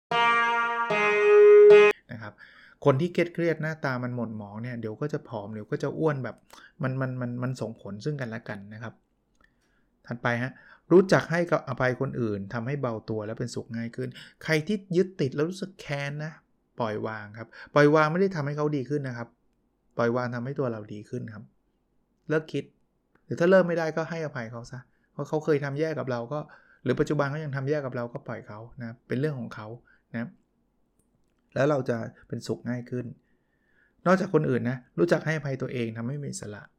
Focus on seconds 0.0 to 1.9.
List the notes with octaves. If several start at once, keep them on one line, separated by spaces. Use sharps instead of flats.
A#3
G#3
G#3